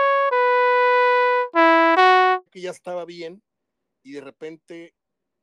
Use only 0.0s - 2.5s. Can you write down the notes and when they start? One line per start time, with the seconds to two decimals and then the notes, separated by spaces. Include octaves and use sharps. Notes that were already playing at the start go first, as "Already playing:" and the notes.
Already playing: C#5
0.32 B4
1.55 E4
1.96 F#4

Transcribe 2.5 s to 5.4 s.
que ya estaba bien y de repente,